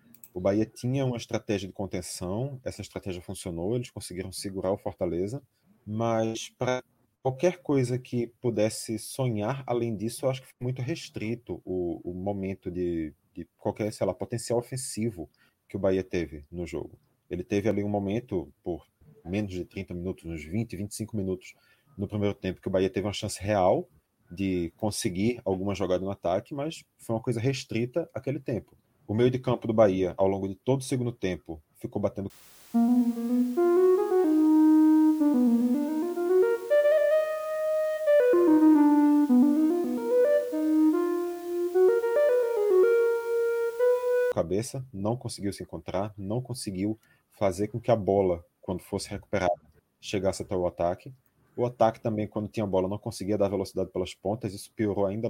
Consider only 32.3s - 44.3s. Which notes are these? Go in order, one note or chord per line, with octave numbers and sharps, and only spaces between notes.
A#3
B3
A#3
A#3
B3
F4
F#4
G#4
F#4
D#4
D4
B3
A#3
B3
D4
D#4
F4
F4
F#4
A#4
D5
D5
D#5
D5
D#5
D5
B4
F4
D#4
D#4
D4
B3
D4
D#4
F4
B3
A#4
B4
D5
D#4
F4
F#4
A#4
A#4
D5
B4
A#4
G#4
F#4
A#4
B4